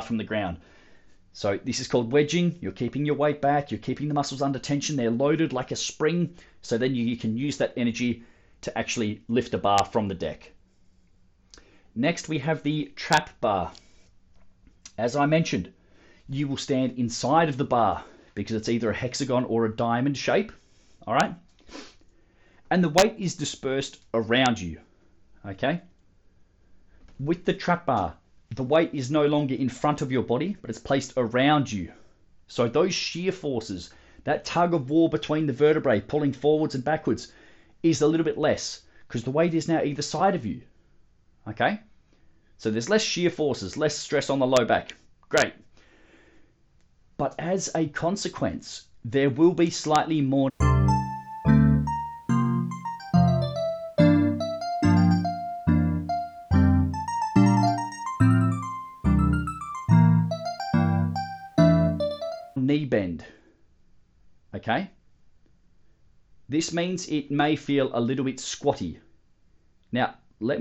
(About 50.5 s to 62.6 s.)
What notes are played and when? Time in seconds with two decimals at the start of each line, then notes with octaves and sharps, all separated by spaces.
50.60 D2 C3 G3 D4 C6
50.88 A5
51.45 D2 D3 A3 C4
51.87 A#5
52.29 C3 F3 A#3 C6
52.71 C6
52.85 A#5
53.00 G5
53.14 E2 C3 F3 F5
53.28 E5
53.42 D5
53.56 E5
53.98 G2 E3 A#3 D4 D5
54.40 E5
54.61 F5
54.82 G2 F3 A#3 D4 A5
54.97 G5
55.11 G5
55.25 F5
55.67 F2 E3 A#3 D4
56.09 F5
56.51 F2 D3 G3 C4 G5
56.94 A5
57.08 A#5
57.22 A5
57.36 A#2 G3 D4 A5
57.46 A#5
57.57 A5
57.63 F5
57.67 G5
57.78 A#5
57.92 A#5
58.06 C6
58.20 A2 F3 C4 E6
58.30 F6
58.41 E6
58.52 D6
58.62 C6
59.04 D2 C3 E3 G3 D4 D6
59.19 E6
59.33 F6
59.47 E6
59.61 D6
59.75 C6
59.89 A2 E3 A#3 A#5
60.31 E5
60.45 F5
60.60 G5
60.73 G2 E3 A#3
61.16 G5
61.58 F2 E3 A3 D4 E5
62.00 D5
62.11 D5
62.21 E5
62.32 F5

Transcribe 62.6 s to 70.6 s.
knee bend. Okay? This means it may feel a little bit squatty. Now, let